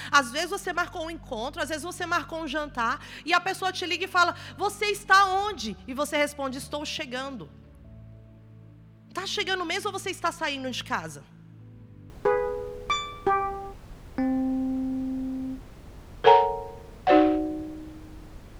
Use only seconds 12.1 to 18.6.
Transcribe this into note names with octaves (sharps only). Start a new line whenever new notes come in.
G#4 B4
D6
G4
C4
A4 A#4 C#5 F#5 G#5 A#5
D#4 F#4 C5 D5 F#5